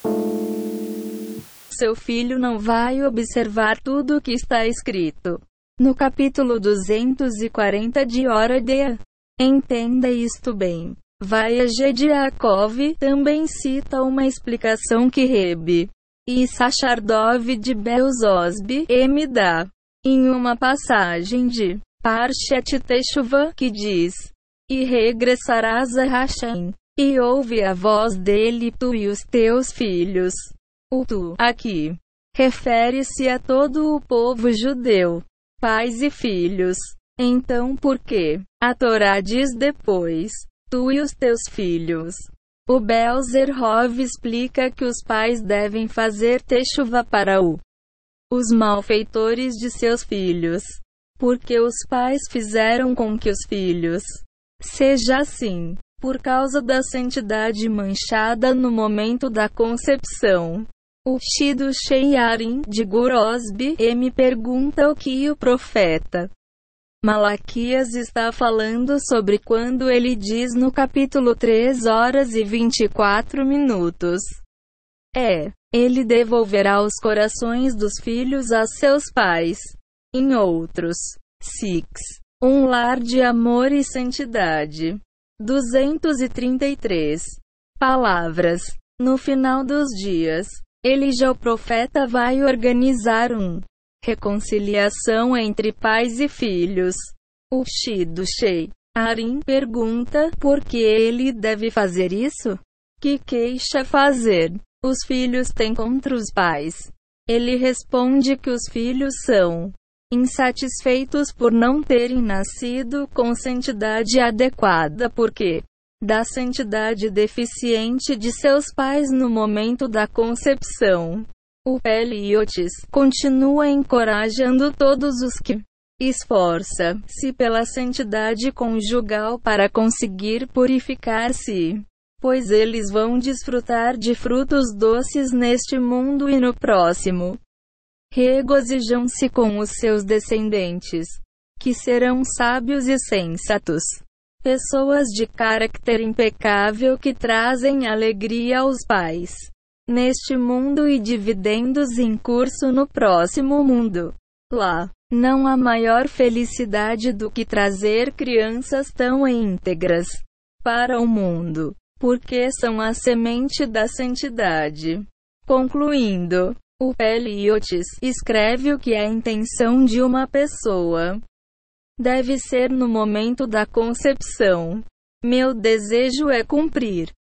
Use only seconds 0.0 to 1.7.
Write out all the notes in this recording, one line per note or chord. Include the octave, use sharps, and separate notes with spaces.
G#3 A3 D#4 F4 A4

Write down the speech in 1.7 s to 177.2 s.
seu filho não vai observar tudo o que está escrito no capítulo 240 de Hora de Entenda isto bem. Yaakov também cita uma explicação que Rebe e Sachardov de Belzosb me dá em uma passagem de Parshat Teshuvah que diz: E regressarás a Hashem, e ouve a voz dele, tu e os teus filhos. O tu, aqui, refere-se a todo o povo judeu, pais e filhos. Então por que? A Torá diz depois, tu e os teus filhos. O Belzerhov explica que os pais devem fazer techuva para o os malfeitores de seus filhos. Porque os pais fizeram com que os filhos seja assim, por causa da santidade manchada no momento da concepção. O Shido Sheiarim de Gurosbi me pergunta o que o profeta Malaquias está falando sobre quando ele diz no capítulo 3 horas e 24 minutos. É, ele devolverá os corações dos filhos a seus pais. Em outros, six, um lar de amor e santidade. 233 palavras. No final dos dias, ele já o profeta vai organizar um reconciliação entre pais e filhos. O Shido Shei Arin pergunta por que ele deve fazer isso? Que queixa fazer? Os filhos têm contra os pais. Ele responde que os filhos são insatisfeitos por não terem nascido com santidade adequada porque da santidade deficiente de seus pais no momento da concepção. O Peliotes continua encorajando todos os que esforça-se pela santidade conjugal para conseguir purificar-se, pois eles vão desfrutar de frutos doces neste mundo e no próximo. Regozijam-se com os seus descendentes, que serão sábios e sensatos. Pessoas de caráter impecável que trazem alegria aos pais neste mundo e dividendos em curso no próximo mundo. Lá, não há maior felicidade do que trazer crianças tão íntegras para o mundo, porque são a semente da santidade. Concluindo, o Peliotes escreve o que é a intenção de uma pessoa. Deve ser no momento da concepção. Meu desejo é cumprir